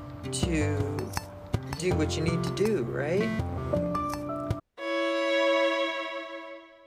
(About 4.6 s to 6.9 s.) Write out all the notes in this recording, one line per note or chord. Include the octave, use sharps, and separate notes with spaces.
E4 C#5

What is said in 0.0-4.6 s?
to do what you need to do, right?